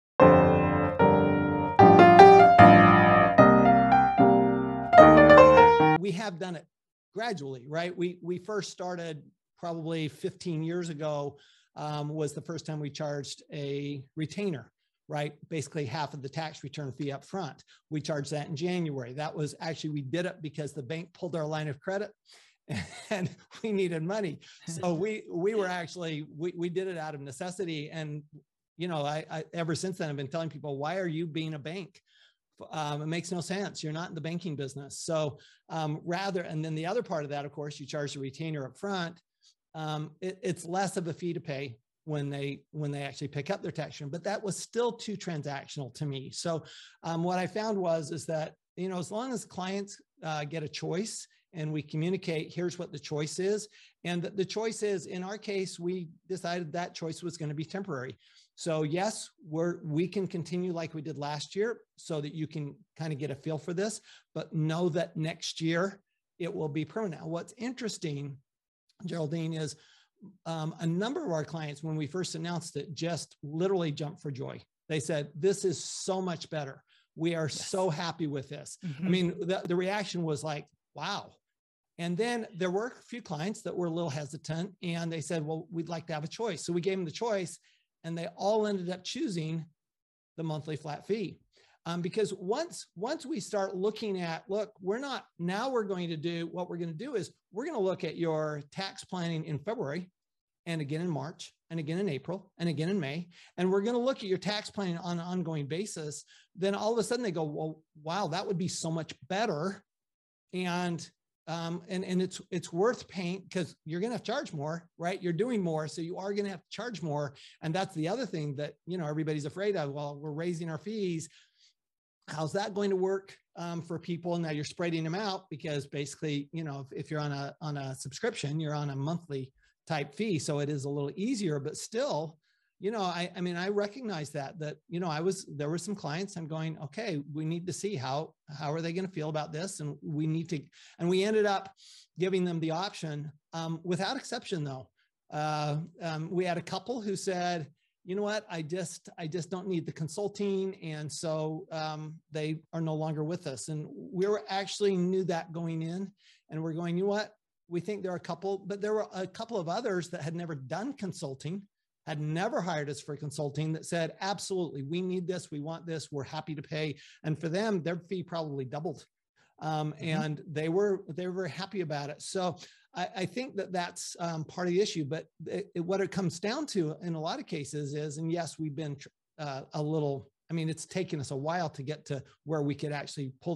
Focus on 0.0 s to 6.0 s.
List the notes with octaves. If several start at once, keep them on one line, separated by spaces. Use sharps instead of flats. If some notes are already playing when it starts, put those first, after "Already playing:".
G1 F2 D3 G3 C5
G1 F2 D3 G3 A#4
A1 G2 F3 G4
F4
G4
F5
A1 G2 F3 F5
C2 C3 G3 A#3 D#5
F5
G5
C2 C3 G3 A#3 F5
F5
D#2 D#3 A3 D#5
D5
D5
C5
A#4
D#3